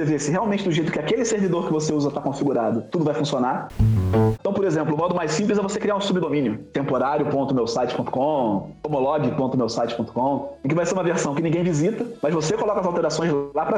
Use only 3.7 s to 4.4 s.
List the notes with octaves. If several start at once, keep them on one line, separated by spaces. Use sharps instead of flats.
A2
F#2
A2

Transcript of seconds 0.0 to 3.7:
ver se realmente do jeito que aquele servidor que você usa está configurado, tudo vai funcionar.